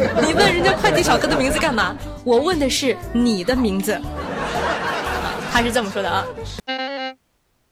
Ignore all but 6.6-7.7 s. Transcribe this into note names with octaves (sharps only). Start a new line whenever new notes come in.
C4
C4
C#4
C4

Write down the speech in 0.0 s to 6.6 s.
你问人家快递小哥的名字干嘛？我问的是你的名字。他是这么说的啊，